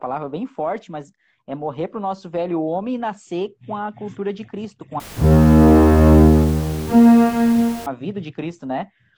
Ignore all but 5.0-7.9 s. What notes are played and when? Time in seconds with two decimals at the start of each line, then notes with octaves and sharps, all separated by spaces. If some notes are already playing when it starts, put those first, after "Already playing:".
5.20 D#2
6.88 A#3